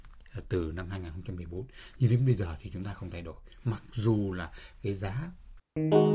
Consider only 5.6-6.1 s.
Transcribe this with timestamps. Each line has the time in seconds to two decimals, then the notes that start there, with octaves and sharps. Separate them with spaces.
5.76 D#3
5.92 G#3 D#4 F#4